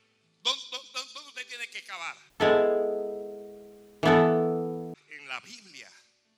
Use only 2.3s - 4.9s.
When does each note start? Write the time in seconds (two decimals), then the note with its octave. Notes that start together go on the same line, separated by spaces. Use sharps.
2.40 G#3 B3 E4 A4
4.03 E3 B3 E4 A4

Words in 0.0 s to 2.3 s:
¿Dónde, dónde usted tiene que cavar?